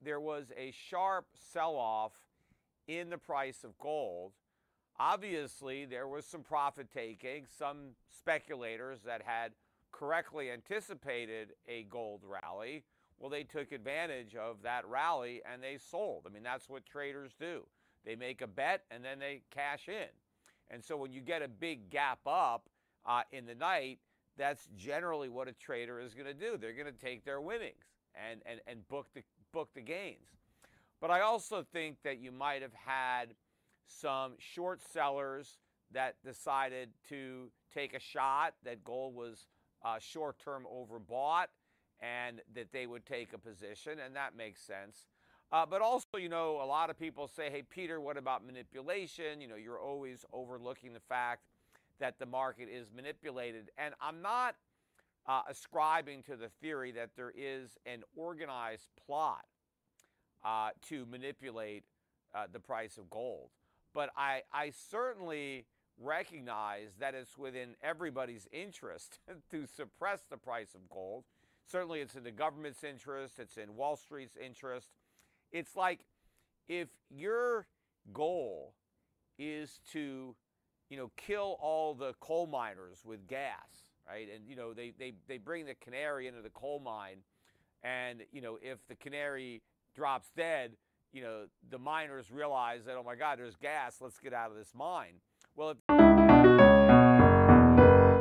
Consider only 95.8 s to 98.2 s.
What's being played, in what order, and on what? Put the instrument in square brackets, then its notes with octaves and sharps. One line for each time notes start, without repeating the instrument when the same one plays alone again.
[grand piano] D4
C#2 E4
E4
B2 D4
F#4
C#2 C#5
B2
F#1
E2 B2
F#1 B4